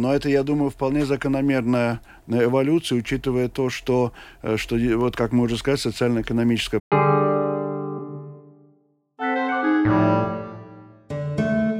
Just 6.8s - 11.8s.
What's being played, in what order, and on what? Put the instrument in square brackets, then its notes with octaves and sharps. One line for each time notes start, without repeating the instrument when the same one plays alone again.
[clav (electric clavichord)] D3 G3 G#4
[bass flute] C4 [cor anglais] A4 [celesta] F#5 F#6 B6
[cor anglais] C5
[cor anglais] F#5 [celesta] D6 C#7
[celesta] D#4 G#6 [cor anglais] G#4
[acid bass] A2 [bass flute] F3 [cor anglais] G3
[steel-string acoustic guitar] D3
A3